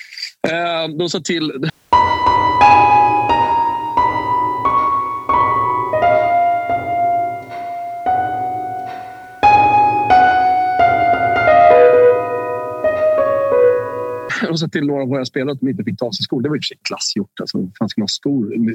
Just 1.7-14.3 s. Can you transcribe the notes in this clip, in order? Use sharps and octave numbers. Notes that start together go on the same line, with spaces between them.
B5
B5
G#5
A#5
B5
C#6
C#6
B5
D#5
F5
F5
F#5
G#5
F#5
F5
F5
F5
D#5
B4
B4
D#5
C#5
B4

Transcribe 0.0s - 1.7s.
Eh, de, sa till,